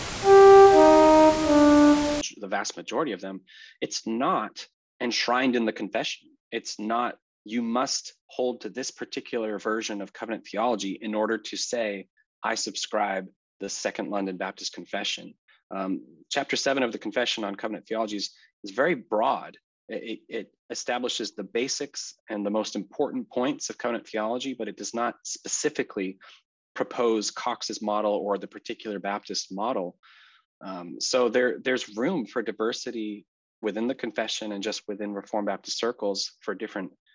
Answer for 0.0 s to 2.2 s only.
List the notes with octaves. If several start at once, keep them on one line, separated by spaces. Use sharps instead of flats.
G4
D#4
D4